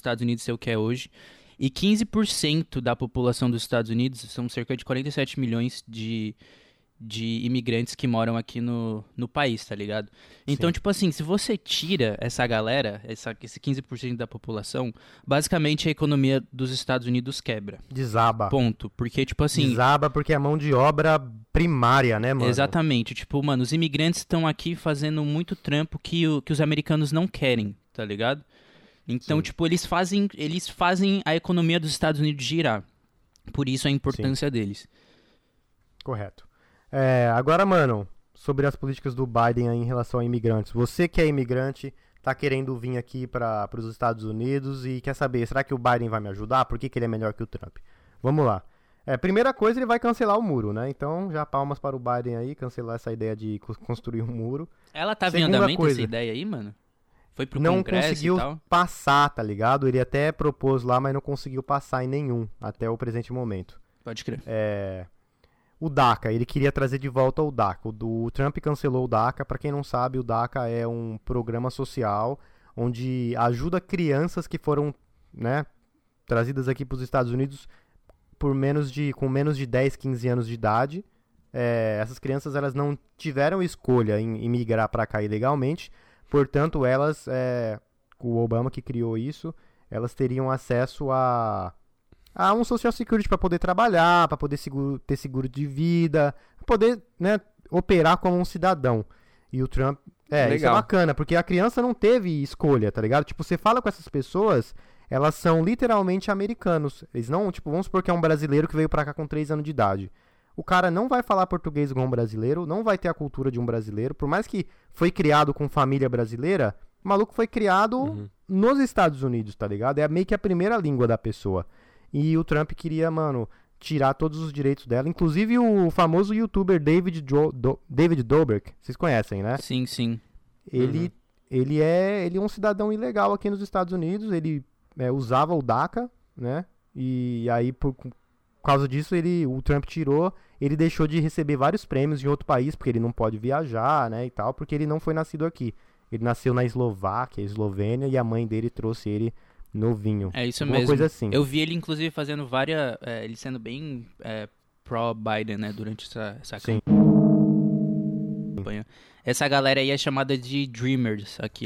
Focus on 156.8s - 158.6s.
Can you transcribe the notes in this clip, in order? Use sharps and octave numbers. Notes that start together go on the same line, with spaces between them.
D3 D#3 G#3 A3 D#4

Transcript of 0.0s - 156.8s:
Estados Unidos ser o que é hoje. E 15% da população dos Estados Unidos, são cerca de 47 milhões de, de imigrantes que moram aqui no, no país, tá ligado? Então, Sim. tipo assim, se você tira essa galera, essa, esse 15% da população, basicamente a economia dos Estados Unidos quebra. desaba. Ponto. Porque, tipo assim. Desaba porque é mão de obra primária, né, mano? Exatamente. Tipo, mano, os imigrantes estão aqui fazendo muito trampo que, o- que os americanos não querem, tá ligado? Então, Sim. tipo, eles fazem, eles fazem a economia dos Estados Unidos girar. Por isso a importância deles. Correto. É, agora, mano, sobre as políticas do Biden aí em relação a imigrantes. Você que é imigrante, tá querendo vir aqui para os Estados Unidos e quer saber, será que o Biden vai me ajudar? Por que, que ele é melhor que o Trump? Vamos lá. É, primeira coisa, ele vai cancelar o muro, né? Então, já palmas para o Biden aí, cancelar essa ideia de co- construir um muro. Ela tava Segunda em andamento coisa. essa ideia aí, mano? Foi pro não Congresso conseguiu passar, tá ligado? Ele até propôs lá, mas não conseguiu passar em nenhum, até o presente momento. Pode crer. É, o DACA, ele queria trazer de volta o DACA. O, o Trump cancelou o DACA. Para quem não sabe, o DACA é um programa social onde ajuda crianças que foram, né, trazidas aqui para os Estados Unidos por menos de com menos de 10, 15 anos de idade. É, essas crianças elas não tiveram escolha em, em migrar para cá ilegalmente, portanto elas, é, o Obama que criou isso, elas teriam acesso a a um social security para poder trabalhar, para poder seguro- ter seguro de vida, pra poder, né, operar como um cidadão. E o Trump, é, isso é Legal. bacana, porque a criança não teve escolha, tá ligado? Tipo, você fala com essas pessoas, elas são literalmente americanos. Eles não, tipo, vamos supor que é um brasileiro que veio pra cá com 3 anos de idade. O cara não vai falar português igual um brasileiro, não vai ter a cultura de um brasileiro, por mais que foi criado com família brasileira, o maluco foi criado nos Estados Unidos, tá ligado? É meio que a primeira língua da pessoa. E o Trump queria, mano, tirar todos os direitos dela. Inclusive o famoso youtuber David, Jo- Do- David Dobrik, vocês conhecem, né? Sim, sim. Ele, ele, é, ele é um cidadão ilegal aqui nos Estados Unidos. Ele é, usava o DACA, né? E aí, por, por causa disso, ele, o Trump tirou. Ele deixou de receber vários prêmios em outro país, porque ele não pode viajar, né? E tal, porque ele não foi nascido aqui. Ele nasceu na Eslováquia, Eslovênia, e a mãe dele trouxe ele novinho. É isso Alguma mesmo. coisa assim. Eu vi ele, inclusive, fazendo várias. é, ele sendo bem é, pró-Biden, né? Durante essa, essa Sim.